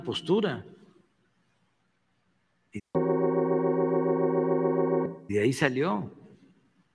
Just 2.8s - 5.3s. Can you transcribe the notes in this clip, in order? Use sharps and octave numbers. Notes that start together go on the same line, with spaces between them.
E3 C4 F#4 G4 A#4 C#5